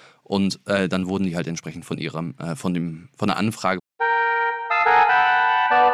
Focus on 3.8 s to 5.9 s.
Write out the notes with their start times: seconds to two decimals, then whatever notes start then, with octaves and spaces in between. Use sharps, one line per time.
4.00 A#4 G5
4.71 F5 A5 D#6 E6
4.86 A4 A#4 F#5 G#5
5.09 F#5 G5 A5 B5
5.71 B3 D5 A5